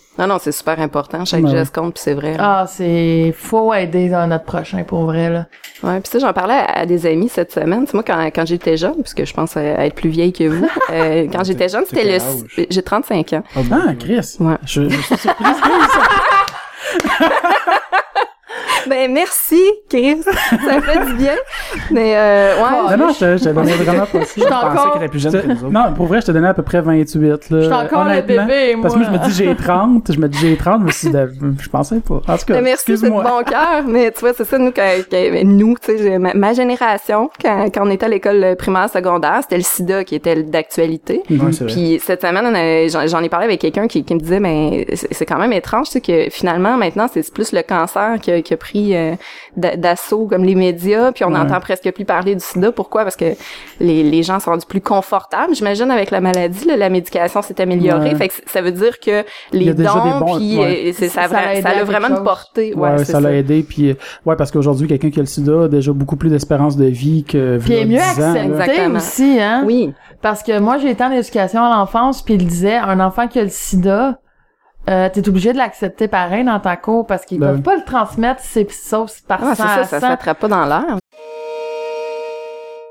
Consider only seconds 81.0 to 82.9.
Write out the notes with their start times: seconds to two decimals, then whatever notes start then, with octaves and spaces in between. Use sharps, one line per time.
81.19 A#4 D#5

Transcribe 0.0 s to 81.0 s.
Non, non, c'est super important. Chaque Ouais. geste compte, puis c'est vrai. Ah, c'est... Faut aider dans notre prochain, pour vrai, là. Ouais, puis ça, j'en parlais à, à des amis cette semaine. Tu sais, moi, quand, quand j'étais jeune, puisque je pense à être plus vieille que vous, euh, quand j'étais jeune, c'était le... J'ai 35 ans. Ah, bon. Ah, Chris. Ouais. Je, je suis surprise ça. ben merci, Chris. Ça fait du bien. Mais euh, ouais. Non, non, je te, je donnais vraiment pas. Je pensais encore, qu'elle était plus jeune que nous autres. Non, pour vrai, je te donnais à peu près 28, là. je suis encore le bébé, moi. Parce que moi, je me dis j'ai 30, je me dis j'ai 30, mais si de- je pensais pas. En tout cas, Mais merci, c'est de excuse-moi. bon cœur. Mais tu vois, c'est ça, nous, quand, quand- nous, tu sais, ma, ma génération, quand, quand on était à l'école primaire, secondaire, c'était le sida qui était d'actualité. Vrai. Puis cette semaine, j'en j'en ai parlé avec quelqu'un qui, qui me disait, mais c'est c'est quand même étrange, tu sais, que finalement, maintenant, c'est plus le cancer qui a pris euh, d'a- d'assaut comme les médias, puis on Ouais. n'entend presque plus parler du sida. Pourquoi? Parce que les, les gens sont rendus plus confortables. J'imagine avec la maladie, là, la médication s'est améliorée. Ouais. Fait que ça veut dire que les dons, bons- puis ouais. euh, c'est- ça, a Ça l'a vraiment une portée. Ouais, ça l'a aidé. Puis, euh, ouais, parce qu'aujourd'hui, quelqu'un qui a le sida a déjà beaucoup plus d'espérance de vie que Puis il est mieux 10 ans, là. accepté aussi, hein? Oui. Parce que moi, j'ai été en éducation à l'enfance, puis il disait, un enfant qui a le sida, euh, t'es obligé de l'accepter pareil dans ta cour parce qu'ils Ben peuvent pas le transmettre si c'est sauce par Ah, c'est sang ça, à ça l'attrape pas dans l'air.